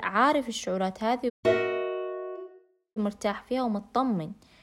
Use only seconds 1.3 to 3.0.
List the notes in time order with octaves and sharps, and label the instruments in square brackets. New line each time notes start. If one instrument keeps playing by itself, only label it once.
[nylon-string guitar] F#4 A#4 D#5 E5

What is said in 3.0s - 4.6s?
ومرتاح فيها ومطمن.